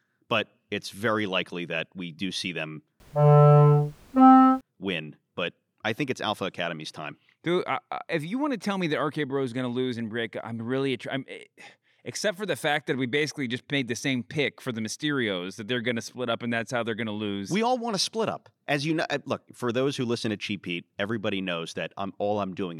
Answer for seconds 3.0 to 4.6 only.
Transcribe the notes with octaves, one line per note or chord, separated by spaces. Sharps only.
D3
C4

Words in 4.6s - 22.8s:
win. But I think it's Alpha Academy's time. Dude, uh, if you want to tell me that RK Bro is going to lose and break, I'm really, attr- I'm, eh, except for the fact that we basically just made the same pick for the Mysterios that they're going to split up and that's how they're going to lose. We all want to split up, as you know. Look for those who listen to Cheap Heat, everybody knows that I'm all I'm doing